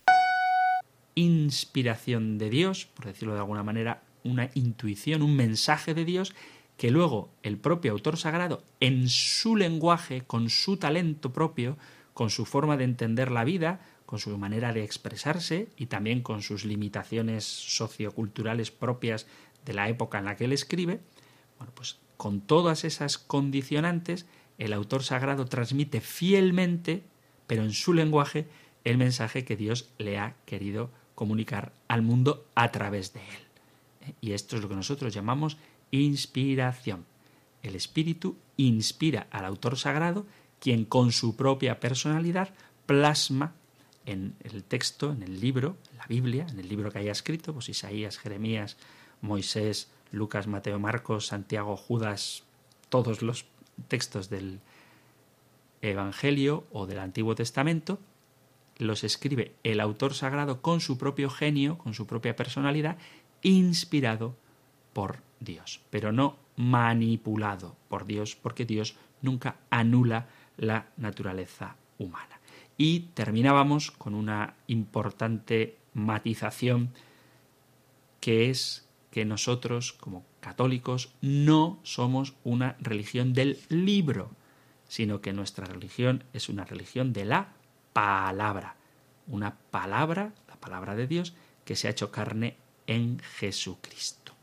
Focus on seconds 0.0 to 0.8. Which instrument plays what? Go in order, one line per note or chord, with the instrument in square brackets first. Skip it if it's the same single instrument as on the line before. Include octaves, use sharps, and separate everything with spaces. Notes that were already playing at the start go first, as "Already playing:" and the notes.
[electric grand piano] F#5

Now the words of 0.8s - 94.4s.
inspiración de Dios, por decirlo de alguna manera, una intuición, un mensaje de Dios que luego el propio autor sagrado, en su lenguaje, con su talento propio, con su forma de entender la vida, con su manera de expresarse y también con sus limitaciones socioculturales propias de la época en la que él escribe, bueno, pues con todas esas condicionantes, el autor sagrado transmite fielmente, pero en su lenguaje, el mensaje que Dios le ha querido comunicar al mundo a través de él. Y esto es lo que nosotros llamamos inspiración. El Espíritu inspira al autor sagrado, quien con su propia personalidad plasma en el texto, en el libro, en la Biblia, en el libro que haya escrito, pues Isaías, Jeremías, Moisés, Lucas, Mateo, Marcos, Santiago, Judas, todos los textos del Evangelio o del Antiguo Testamento, los escribe el autor sagrado con su propio genio, con su propia personalidad, inspirado por Dios, pero no manipulado por Dios, porque Dios nunca anula la naturaleza humana. Y terminábamos con una importante matización que es que nosotros, como católicos, no somos una religión del libro, sino que nuestra religión es una religión de la palabra, una palabra, la palabra de Dios, que se ha hecho carne en Jesucristo.